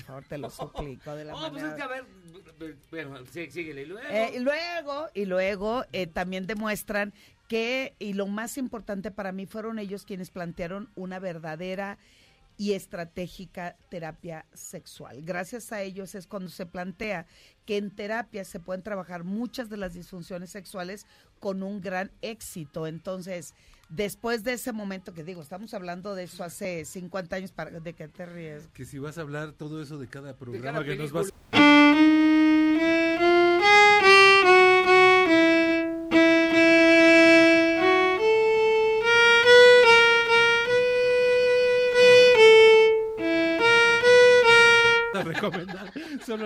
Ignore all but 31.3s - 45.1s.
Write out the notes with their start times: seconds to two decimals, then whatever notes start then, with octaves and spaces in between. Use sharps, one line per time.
31.53 D4
31.95 D#4
32.78 E4
33.19 F4
33.62 G#4
34.02 G4
34.45 F#4
34.86 F#4
35.28 E4
36.12 E4
36.53 E4
37.78 F#4
38.20 A4
39.03 A#4
39.45 B4
39.86 A#4
40.29 A#4
40.69 B4
41.95 B4
42.37 A4
43.20 E4
43.62 A#4
44.03 B4
44.45 A#4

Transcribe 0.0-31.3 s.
favor, te lo suplico de la Oh, pues manera- es que a ver, bueno, sí, síguele. Y luego, eh, y luego, y luego eh, también demuestran que, y lo más importante para mí, fueron ellos quienes plantearon una verdadera y estratégica terapia sexual. Gracias a ellos es cuando se plantea que en terapia se pueden trabajar muchas de las disfunciones sexuales con un gran éxito. Entonces, después de ese momento que digo, estamos hablando de eso hace 50 años, para, ¿de qué te ríes? Que si vas a hablar todo eso de cada programa cada que nos vas